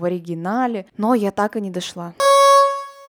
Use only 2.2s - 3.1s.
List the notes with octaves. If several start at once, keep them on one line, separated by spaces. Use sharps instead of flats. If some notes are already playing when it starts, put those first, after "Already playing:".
Already playing: C#5